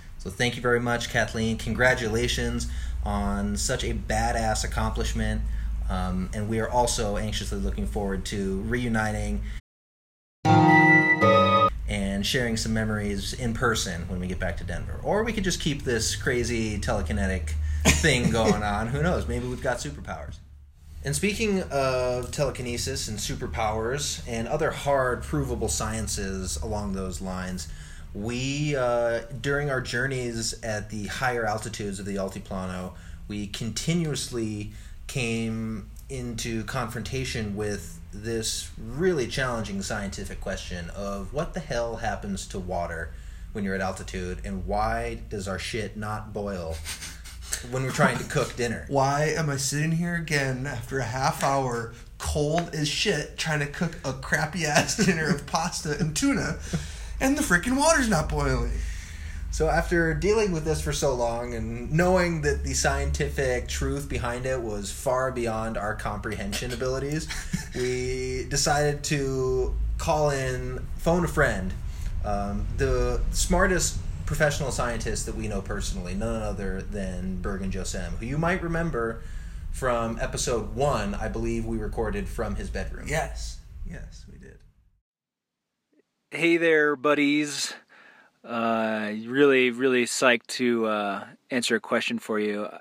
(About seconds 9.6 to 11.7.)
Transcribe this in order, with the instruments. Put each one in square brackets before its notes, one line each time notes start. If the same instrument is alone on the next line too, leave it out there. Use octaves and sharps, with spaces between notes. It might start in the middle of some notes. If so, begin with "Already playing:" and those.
[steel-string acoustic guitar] D#3 F3
[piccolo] B6
[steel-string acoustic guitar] G2 A4 C#5 [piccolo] D#6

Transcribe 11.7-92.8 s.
and sharing some memories in person when we get back to Denver. Or we could just keep this crazy telekinetic thing going on. Who knows? Maybe we've got superpowers. And speaking of telekinesis and superpowers and other hard provable sciences along those lines, we, uh, during our journeys at the higher altitudes of the Altiplano, we continuously came into confrontation with this really challenging scientific question of what the hell happens to water when you're at altitude and why does our shit not boil when we're trying to cook dinner? Why am I sitting here again after a half hour cold as shit trying to cook a crappy ass dinner of pasta and tuna and the freaking water's not boiling? So after dealing with this for so long and knowing that the scientific truth behind it was far beyond our comprehension abilities, we decided to call in, phone a friend, um, the smartest professional scientist that we know personally, none other than Berg Bergen Josem, who you might remember from episode one. I believe we recorded from his bedroom. Yes, yes, we did. Hey there, buddies. Uh, really, really psyched to uh, answer a question for you.